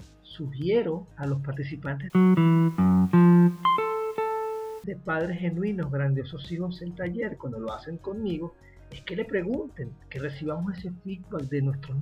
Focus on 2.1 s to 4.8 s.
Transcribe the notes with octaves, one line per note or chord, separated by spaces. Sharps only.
F#3
E3
F#2
F3
C6
A4
A4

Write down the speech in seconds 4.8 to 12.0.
de Padres Genuinos, Grandiosos Hijos en Taller, cuando lo hacen conmigo, es que le pregunten, que recibamos ese feedback de nuestros